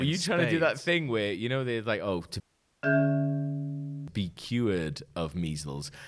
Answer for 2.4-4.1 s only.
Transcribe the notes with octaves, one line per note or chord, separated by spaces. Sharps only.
D3 C#4 G#4 E5 G6